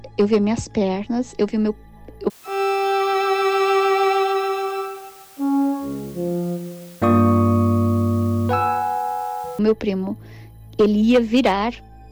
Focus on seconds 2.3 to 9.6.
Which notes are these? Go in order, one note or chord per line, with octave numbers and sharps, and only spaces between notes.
G4 E6
C#4
C#2
F3
G2 A#3 F4 D5 C#6 D#6
B4 F#5 G#5 E6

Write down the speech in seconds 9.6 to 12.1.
meu primo, ele ia virar